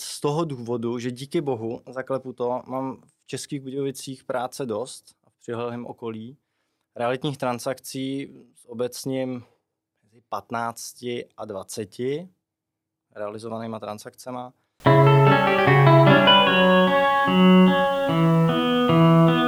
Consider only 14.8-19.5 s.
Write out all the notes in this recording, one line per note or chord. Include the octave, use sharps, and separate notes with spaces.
C#3 E4
A4
G3 C#4 A4
G4
G4
C#3 F#4
E4
G3 C#4 D4
B4
F#3 C#5
C#4
F#3
C#4
E3
B3
E3
B3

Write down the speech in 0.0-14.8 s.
z toho důvodu, že díky bohu, zaklepu to, mám v Českých Budějovicích práce dost a v přilehlém okolí. Realitních transakcí s obecním mezi 15 a 20 realizovanýma transakcemi.